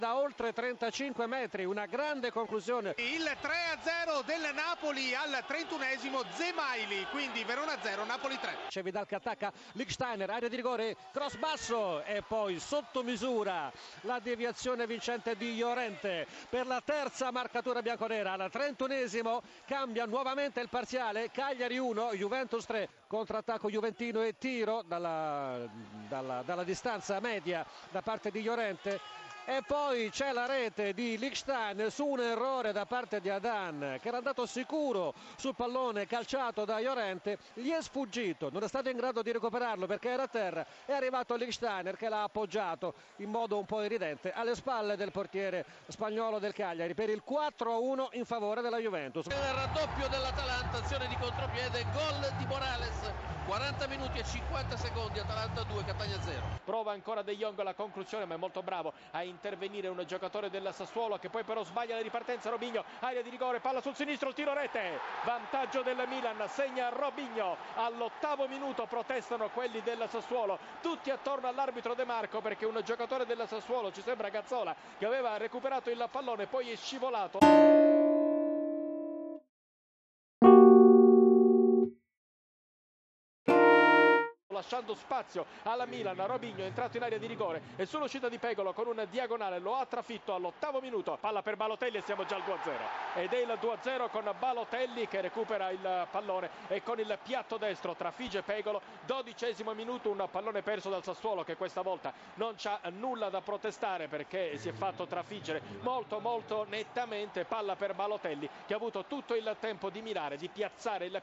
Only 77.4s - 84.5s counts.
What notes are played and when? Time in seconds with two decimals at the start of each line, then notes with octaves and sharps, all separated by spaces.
77.41 D4 E4 F4 C#5 D#5
80.42 A#3 F#4 G4
83.49 D#3 D4 F4 A#4